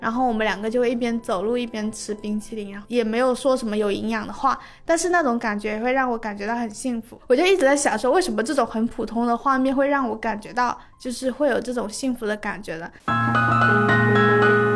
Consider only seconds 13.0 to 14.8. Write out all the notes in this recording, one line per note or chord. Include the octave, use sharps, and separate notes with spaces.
A#2 E6 G#6
A#2
D#6 F#6
A#2 E6
D#6 F#6
G#3
A#2 F#6 A#6
G#3
E6 G#6
G#3
D#6 F#6
G#3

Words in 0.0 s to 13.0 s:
然后我们两个就会一边走路一边吃冰淇淋，然后也没有说什么有营养的话，但是那种感觉会让我感觉到很幸福。我就一直在想说，为什么这种很普通的画面会让我感觉到就是会有这种幸福的感觉呢？